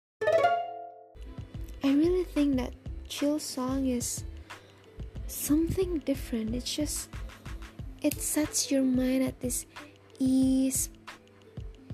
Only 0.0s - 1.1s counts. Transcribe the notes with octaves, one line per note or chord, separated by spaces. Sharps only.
A4
D#5
E5
C#5
F5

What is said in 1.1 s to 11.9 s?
I really think that chill song is something different. It's just it sets your mind at this ease